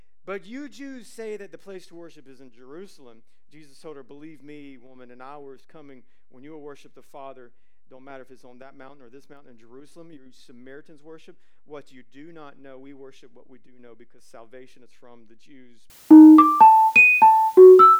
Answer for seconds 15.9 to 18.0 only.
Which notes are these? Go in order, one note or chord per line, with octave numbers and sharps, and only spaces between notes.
D#4
D6
A5
D#7
A5
F#4
E6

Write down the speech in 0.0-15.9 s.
but you Jews say that the place to worship is in Jerusalem. Jesus told her, Believe me, woman, an hour is coming when you will worship the Father. Don't matter if it's on that mountain or this mountain in Jerusalem. You Samaritans worship what you do not know. We worship what we do know because salvation is from the Jews.